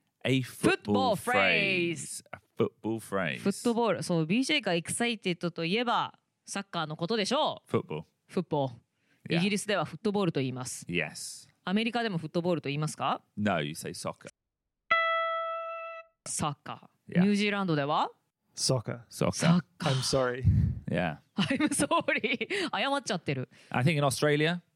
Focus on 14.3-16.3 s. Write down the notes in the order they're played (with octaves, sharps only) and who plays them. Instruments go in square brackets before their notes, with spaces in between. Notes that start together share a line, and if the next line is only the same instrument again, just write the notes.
[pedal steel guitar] E5